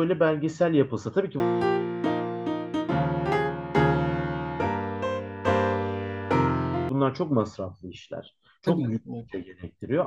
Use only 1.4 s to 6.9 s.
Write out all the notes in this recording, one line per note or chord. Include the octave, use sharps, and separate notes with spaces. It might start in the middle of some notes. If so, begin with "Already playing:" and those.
Already playing: A#2 F3 A#3
G4
A#2 F3 A#3 D#4
D#4
D#4
D#2 C#3 F3 F4
G4
G#4
D#2 C#3 F3 G#4
G2 G3 A#3 A#4
C5
G2 G3 A#3 C5
F2 C3 D#3 A#4
F4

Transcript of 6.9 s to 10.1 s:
bunlar çok masraflı işler. Çok büyük Evet. bütçe gerektiriyor